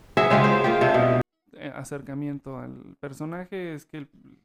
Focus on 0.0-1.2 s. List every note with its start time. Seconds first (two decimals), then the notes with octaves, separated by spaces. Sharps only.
0.17 F#3 G#4 E5
0.30 C#3 G#3 F4 G4
0.44 C5
0.64 A#3 F4 G4
0.81 C3 D4
0.94 B2